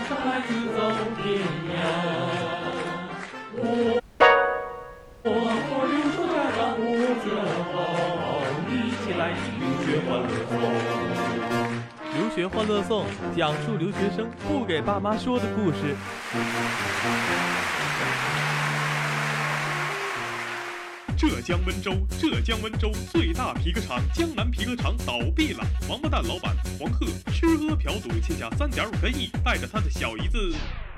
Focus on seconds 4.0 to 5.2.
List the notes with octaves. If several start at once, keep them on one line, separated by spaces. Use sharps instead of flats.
A#4 B4 C#5 D#5 F#5 A#5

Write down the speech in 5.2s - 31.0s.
和留守家长我骄傲，一起来听留学欢乐颂。留学欢乐颂讲述留学生不给爸妈说的故事。浙江温州，浙江温州最大皮革厂江南皮革厂倒闭了。王八蛋老板黄鹤吃喝嫖赌欠下三点五个亿，带着他的小姨子